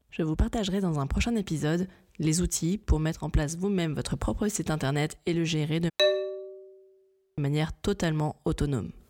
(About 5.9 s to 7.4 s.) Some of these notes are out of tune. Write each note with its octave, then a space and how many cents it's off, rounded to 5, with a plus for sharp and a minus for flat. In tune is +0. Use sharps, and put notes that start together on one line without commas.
G4 -40 D5 +35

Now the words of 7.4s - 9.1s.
manière totalement autonome.